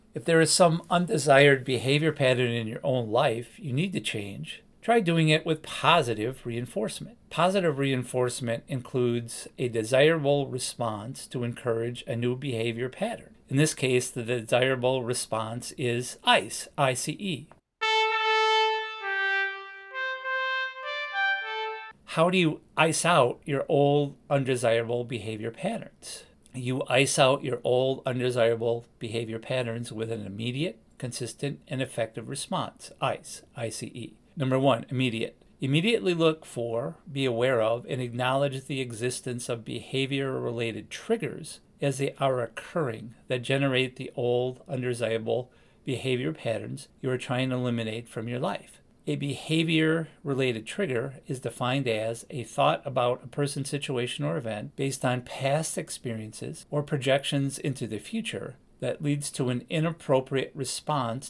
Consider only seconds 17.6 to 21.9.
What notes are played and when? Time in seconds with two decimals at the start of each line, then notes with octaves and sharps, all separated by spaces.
17.82 A4
18.12 A4
19.03 G4
19.93 C5
20.24 C5
20.84 D5
21.14 G5
21.44 A4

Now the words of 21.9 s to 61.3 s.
How do you ice out your old undesirable behavior patterns? You ice out your old undesirable behavior patterns with an immediate, consistent, and effective response. ICE, ICE. Number one, immediate. Immediately look for, be aware of, and acknowledge the existence of behavior related triggers as they are occurring that generate the old, undesirable behavior patterns you are trying to eliminate from your life. A behavior related trigger is defined as a thought about a person, situation, or event based on past experiences or projections into the future that leads to an inappropriate response